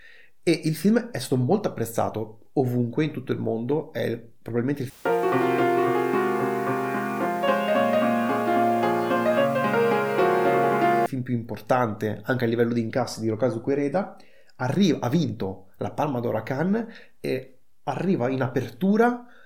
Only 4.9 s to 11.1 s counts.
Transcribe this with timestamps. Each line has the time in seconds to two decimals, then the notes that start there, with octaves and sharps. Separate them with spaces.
5.05 F3 A#4
5.23 F#4
5.32 C3
5.41 F4
5.58 C3 F4
5.77 F#4
5.86 C3
5.95 G#4
6.13 G#3 F#4
6.39 C3
6.67 C3
6.94 G#3
7.20 F3 F4
7.43 C#5
7.47 G#3 C5
7.68 D#5
7.75 A#2 C#5
7.93 D#5
8.02 A#2
8.29 A#2 G#4
8.47 F4
8.56 A#2
8.83 F3 G#4
9.10 A#2 C5
9.26 D#5
9.37 C#3 C#5
9.55 C5
9.64 G#3
9.73 A#4
9.91 G#3 G#4
10.18 F3 F#4
10.45 C#3 F4
10.54 F#4
10.63 G#4
10.72 G#3
10.81 F4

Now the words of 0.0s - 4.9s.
E il film è stato molto apprezzato ovunque in tutto il mondo, è probabilmente il